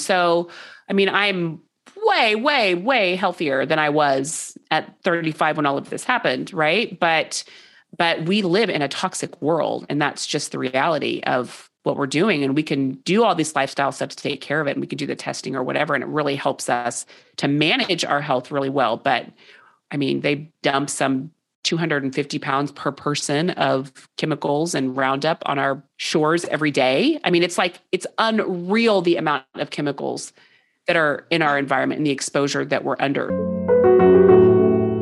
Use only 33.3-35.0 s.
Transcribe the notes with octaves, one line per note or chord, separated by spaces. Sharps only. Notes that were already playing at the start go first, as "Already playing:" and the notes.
Already playing: F#2 C5
A3
A3 B4
F#4
F#2 F#4
G4
A2 F#4
A2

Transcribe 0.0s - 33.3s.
So, I mean, I'm way, way, way healthier than I was at 35 when all of this happened, right? But but we live in a toxic world and that's just the reality of what we're doing and we can do all these lifestyle stuff to take care of it and we can do the testing or whatever and it really helps us to manage our health really well but i mean they dump some 250 pounds per person of chemicals and roundup on our shores every day i mean it's like it's unreal the amount of chemicals that are in our environment and the exposure that we're under.